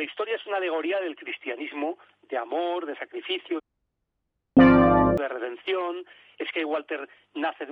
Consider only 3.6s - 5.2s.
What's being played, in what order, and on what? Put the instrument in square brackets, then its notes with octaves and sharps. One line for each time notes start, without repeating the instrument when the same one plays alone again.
[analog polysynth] G#1 F3 D5 [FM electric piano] C4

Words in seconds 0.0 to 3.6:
la historia es una alegoría del cristianismo, de amor, de sacrificio,